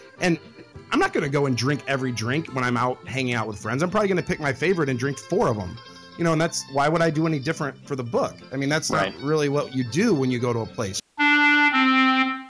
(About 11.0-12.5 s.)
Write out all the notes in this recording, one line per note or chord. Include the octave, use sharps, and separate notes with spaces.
D4
C4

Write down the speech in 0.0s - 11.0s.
And I'm not going to go and drink every drink when I'm out hanging out with friends. I'm probably going to pick my favorite and drink four of them. You know, and that's why would I do any different for the book? I mean, that's Right. not really what you do when you go to a place.